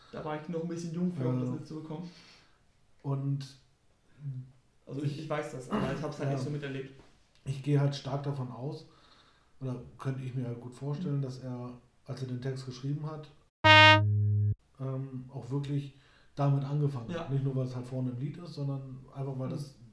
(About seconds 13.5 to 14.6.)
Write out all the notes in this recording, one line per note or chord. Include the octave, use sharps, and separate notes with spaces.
G#2 D#4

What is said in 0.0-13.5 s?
Da war ich noch ein bisschen jung für, um das mitzubekommen. Und also ich, ich weiß das, aber ich habe es halt nicht so miterlebt. Ich gehe halt stark davon aus, oder könnte ich mir halt gut vorstellen, dass er, als er den Text geschrieben hat,